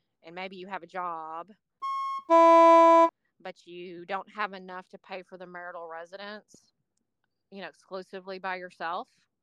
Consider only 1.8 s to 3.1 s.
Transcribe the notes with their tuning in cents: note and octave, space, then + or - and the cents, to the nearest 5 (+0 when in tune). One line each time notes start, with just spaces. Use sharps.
C#6 -35
E4 +15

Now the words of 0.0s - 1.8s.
and maybe you have a job,